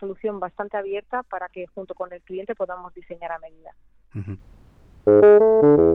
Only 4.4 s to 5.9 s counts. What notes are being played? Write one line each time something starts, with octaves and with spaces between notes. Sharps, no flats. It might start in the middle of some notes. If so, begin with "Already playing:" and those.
G#2
G#3
A3
D3
E2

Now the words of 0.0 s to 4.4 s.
solución bastante abierta para que junto con el cliente podamos diseñar a medida.